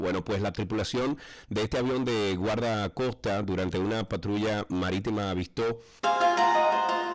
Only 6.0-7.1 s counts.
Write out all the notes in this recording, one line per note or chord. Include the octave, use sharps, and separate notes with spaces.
C5 F5 G#5
F4 F5 G#5
F4 F#5 A#5
D#5
C5
F4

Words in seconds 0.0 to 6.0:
Bueno, pues la tripulación de este avión de guardacosta durante una patrulla marítima avistó